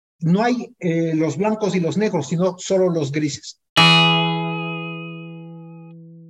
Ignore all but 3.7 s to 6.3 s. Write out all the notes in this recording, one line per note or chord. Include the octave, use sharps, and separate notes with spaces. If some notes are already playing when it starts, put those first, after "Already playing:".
E3 G#4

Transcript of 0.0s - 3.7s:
no hay eh, los blancos y los negros, sino solo los grises.